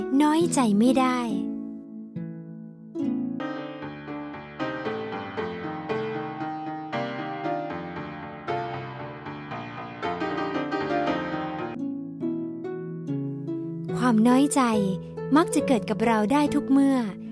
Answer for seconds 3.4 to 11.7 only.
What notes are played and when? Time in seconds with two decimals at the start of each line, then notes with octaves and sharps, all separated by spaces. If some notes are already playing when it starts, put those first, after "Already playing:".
Already playing: D3 C4 D#4
3.56 D3
3.82 D2
4.08 D3
4.33 D2
4.59 C3 C4 D#4
4.85 A1 A3
5.12 G2
5.37 F2 A3
5.63 D#3
5.89 C2 A3
6.14 D#3
6.40 D#3
6.66 D#3
6.92 C3 G3 A#3
7.18 D#3
7.44 D#3 D4 F4
7.70 F2
7.96 D2
8.22 D2
8.47 C2 F4 A4
8.73 C2
8.99 D2
9.26 D2
9.51 A#1
9.77 A#1
10.02 F2 F4 A4
10.20 D#4 G4
10.29 D3
10.37 D#4 G4
10.54 D3 C4 D#4
10.72 D#4 G4
10.80 D2
10.89 D4 F4
11.06 F2 C4 D#4
11.32 D#3
11.58 A#2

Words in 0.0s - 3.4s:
น้อยใจไม่ได้